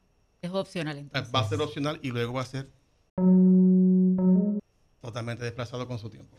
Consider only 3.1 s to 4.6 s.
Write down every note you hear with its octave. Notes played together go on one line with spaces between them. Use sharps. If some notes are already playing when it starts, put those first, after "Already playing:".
F#3
F#3
G#3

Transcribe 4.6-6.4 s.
totalmente desplazado con su tiempo.